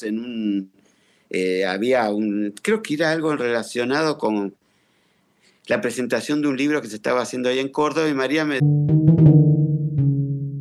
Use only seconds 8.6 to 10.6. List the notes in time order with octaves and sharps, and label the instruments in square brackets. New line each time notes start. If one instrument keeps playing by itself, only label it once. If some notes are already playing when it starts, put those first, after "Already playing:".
Already playing: [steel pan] D3
D#3
E3
D#3
D3
C#3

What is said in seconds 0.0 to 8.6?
en un... Eh, había un... Creo que era algo relacionado con la presentación de un libro que se estaba haciendo ahí en Córdoba y María me